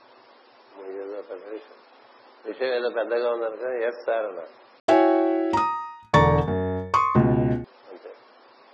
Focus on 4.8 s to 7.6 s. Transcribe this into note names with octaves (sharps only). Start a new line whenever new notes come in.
E4 F#4 C#5 E5 G5 G#5
A#5 D#6
E1 D3 D5 A#5 C#6 A6
F#2
C6 C#6 D#6
C#2 B2